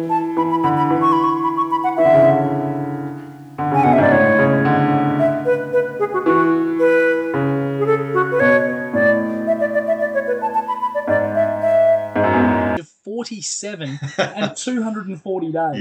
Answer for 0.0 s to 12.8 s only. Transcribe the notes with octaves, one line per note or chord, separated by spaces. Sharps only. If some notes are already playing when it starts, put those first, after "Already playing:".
Already playing: E3
A5
E3 B5
B5
D3 B5
B5
E3
C#6
B5
C#6
B5
C#6
B5
F#5
E3 E5
D3
C#3
D3
D3
C#3 G#5
B2 F#5
E5
G#2 D5
A2 C#5
C#3
D3
E5
B4
B4
G#4
F#4
E3 F#4
B4
C#3
G#4
A4
F#4
B4
B2 C#5
A2 D5
E5
D5
D5
E5
D5
C#5
B4
A5
A5
B5
B5
D5
G#2 D5
E5
E5
G#2
F#2
E2
F#2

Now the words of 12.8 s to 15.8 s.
of 47 and 240 days.